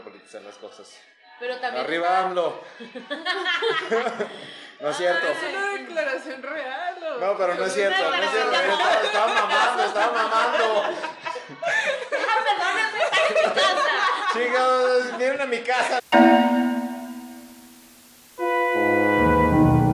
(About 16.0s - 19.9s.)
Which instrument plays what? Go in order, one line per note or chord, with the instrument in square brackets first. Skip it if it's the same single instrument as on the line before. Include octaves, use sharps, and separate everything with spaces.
[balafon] A#3 B3 E4 D5 F#5 A#5
[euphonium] F4 [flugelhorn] B4
[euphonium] G#2
[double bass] D#2 E3
[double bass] B1 E2 [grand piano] D#3